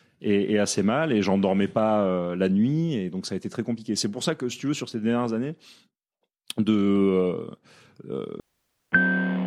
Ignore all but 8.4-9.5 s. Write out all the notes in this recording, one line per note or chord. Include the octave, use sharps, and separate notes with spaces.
F#3 C4 G6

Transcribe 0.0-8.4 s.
et, et assez mal et j'en dormais pas euh, la nuit et donc ça a été très compliqué. C'est pour ça que si tu veux sur ces dernières années de euh, euh,